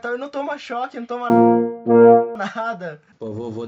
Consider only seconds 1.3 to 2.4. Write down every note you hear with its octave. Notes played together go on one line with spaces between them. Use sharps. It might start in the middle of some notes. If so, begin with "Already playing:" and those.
Already playing: A#2 F3 A#3
A#2 A#3